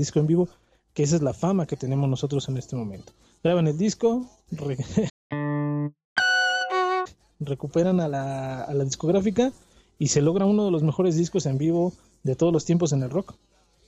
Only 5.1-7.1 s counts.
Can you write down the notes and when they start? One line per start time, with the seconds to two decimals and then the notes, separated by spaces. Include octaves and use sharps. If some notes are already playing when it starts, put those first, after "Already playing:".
5.32 D3
6.18 C5 F#5 F#6 G6
6.71 F#4